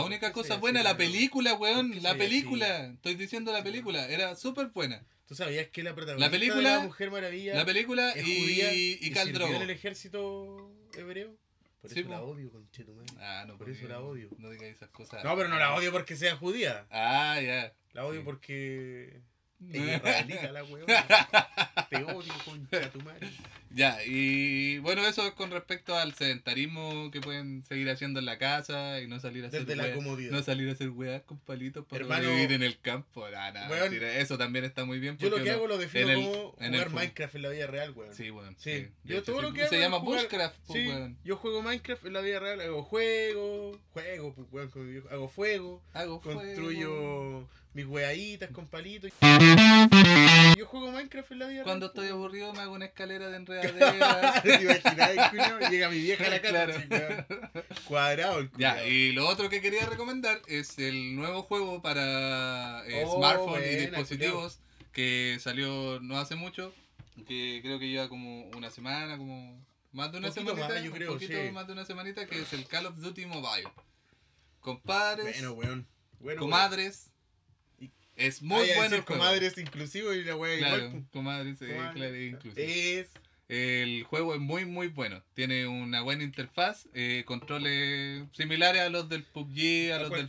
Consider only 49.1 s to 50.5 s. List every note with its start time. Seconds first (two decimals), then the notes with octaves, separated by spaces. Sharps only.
49.23 D3
49.40 E3
49.57 A3
49.92 G3
50.04 F3
50.16 D3
50.27 E3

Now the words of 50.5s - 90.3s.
Yo juego Minecraft en la vida Cuando estoy aburrido me hago una escalera de enredadera. ¿Te imaginas? Llega mi vieja a la casa, Claro. cuadrado el Ya, culiao. y lo otro que quería recomendar es el nuevo juego para eh, Oh, smartphones y dispositivos que salió no hace mucho, que creo que lleva como una semana, como más de una semanita, más, yo un creo, poquito sí. más de una semanita, que es el Call of Duty Mobile. Compadres, Bueno, weón. Bueno, comadres, es weón. muy Ah, ya, bueno el juego. comadres inclusivo y la wea Claro, igual. inclusive. Es. El juego es muy muy bueno. Tiene una buena interfaz, eh, controles similares a los del PUBG, a, A los del